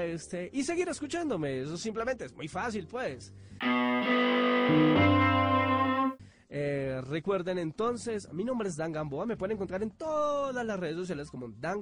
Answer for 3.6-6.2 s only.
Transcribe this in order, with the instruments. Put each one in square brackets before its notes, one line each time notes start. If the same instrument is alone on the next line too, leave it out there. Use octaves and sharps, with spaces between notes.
[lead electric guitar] B2
G3 B3
[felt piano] D#3
[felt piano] G2 [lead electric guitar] C4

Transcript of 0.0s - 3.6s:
este y seguir escuchándome. Eso simplemente es muy fácil, pues.